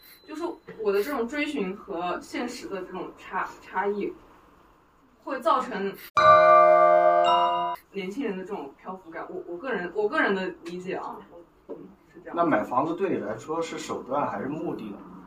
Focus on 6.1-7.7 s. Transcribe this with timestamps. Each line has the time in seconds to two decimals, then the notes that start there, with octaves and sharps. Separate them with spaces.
6.17 F3 D#5 D6 F6 F#6 C7
7.25 B5 E6 F7